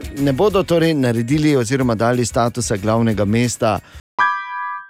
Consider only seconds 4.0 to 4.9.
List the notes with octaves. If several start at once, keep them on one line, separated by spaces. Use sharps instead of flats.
B5 D6 G6 G#6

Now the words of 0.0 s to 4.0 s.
ne bodo torej naredili oziroma dali statusa glavnega mesta